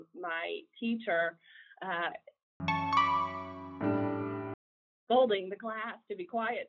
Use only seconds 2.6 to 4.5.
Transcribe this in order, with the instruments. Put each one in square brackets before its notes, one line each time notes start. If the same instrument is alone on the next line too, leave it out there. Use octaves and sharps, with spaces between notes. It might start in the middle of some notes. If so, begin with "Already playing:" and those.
Already playing: [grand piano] F#2 E3
[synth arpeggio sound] A5 C#6
C#6
B5 D6
[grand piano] A2 G3 D4